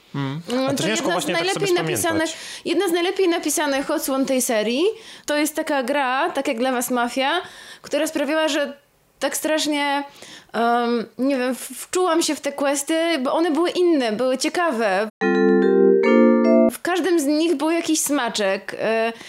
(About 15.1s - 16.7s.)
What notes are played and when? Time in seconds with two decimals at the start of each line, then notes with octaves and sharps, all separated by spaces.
15.21 G3 C4 F4 A4
15.35 A4
15.49 A4
15.62 G4 A#4
16.03 A#3 D4 F4 A4 C5
16.44 C5 E5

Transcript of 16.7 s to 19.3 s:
W każdym z nich był jakiś smaczek e,